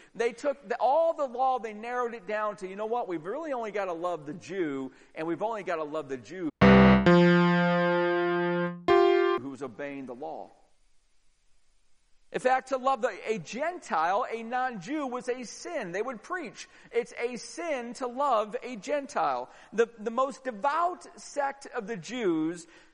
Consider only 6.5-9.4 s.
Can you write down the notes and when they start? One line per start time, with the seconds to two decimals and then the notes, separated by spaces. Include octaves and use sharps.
6.61 C2 G3 B4
7.06 F3
8.88 F4 G4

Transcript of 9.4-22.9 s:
who's obeying the law. In fact, to love the, a Gentile, a non-Jew, was a sin. They would preach. It's a sin to love a Gentile. The, the most devout sect of the Jews,